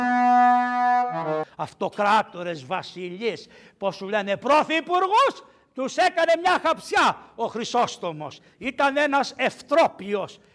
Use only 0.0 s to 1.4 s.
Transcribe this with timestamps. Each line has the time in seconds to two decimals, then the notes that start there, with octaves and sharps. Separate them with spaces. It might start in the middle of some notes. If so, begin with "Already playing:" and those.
Already playing: B3
1.11 E3
1.22 D#3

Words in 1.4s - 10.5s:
Αυτοκράτορες, βασιλείς, πώς σου λένε, πρωθυπουργούς, τους έκανε μια χαψιά ο Χρυσόστομος. Ήταν ένας ευτρόπιος,